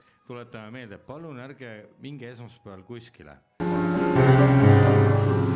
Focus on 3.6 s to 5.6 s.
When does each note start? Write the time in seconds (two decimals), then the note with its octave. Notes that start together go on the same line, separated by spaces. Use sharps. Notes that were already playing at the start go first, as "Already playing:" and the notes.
Already playing: G2 F3 G#3 C#4
3.71 G2
3.94 F3 G#3 C#4
4.16 C#2 C3
4.38 C#3 G3 C#4 G4
4.60 C#2 G#2
4.82 C#3 G3 C#4 G4
5.04 F2
5.26 C#3 F3 C4 G4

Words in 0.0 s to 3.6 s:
tuletame meelde, palun ärge minge esmaspäeval kuskile,